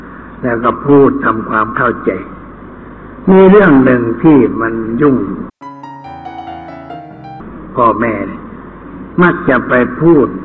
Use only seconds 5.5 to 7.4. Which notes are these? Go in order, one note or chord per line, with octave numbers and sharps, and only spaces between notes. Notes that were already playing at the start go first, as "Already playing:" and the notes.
C#3 B5
C#3 A#5
E2 G5
E3 F#5
F#5
E2 F5
C#3 E5
D#3 F5
C2
G5